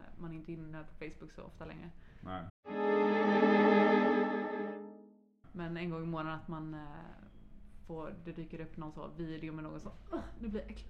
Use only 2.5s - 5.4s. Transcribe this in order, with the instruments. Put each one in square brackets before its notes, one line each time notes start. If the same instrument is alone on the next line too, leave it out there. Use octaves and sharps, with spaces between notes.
[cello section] G#3 B3 D4 D#4 G#4 A4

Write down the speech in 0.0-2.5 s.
man är inte inne på Facebook så ofta längre. Nej.